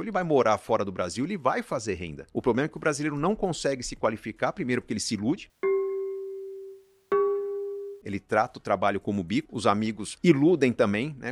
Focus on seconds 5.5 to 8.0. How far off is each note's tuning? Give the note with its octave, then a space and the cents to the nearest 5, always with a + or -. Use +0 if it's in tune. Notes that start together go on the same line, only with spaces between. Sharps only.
G4 -20
G4 +40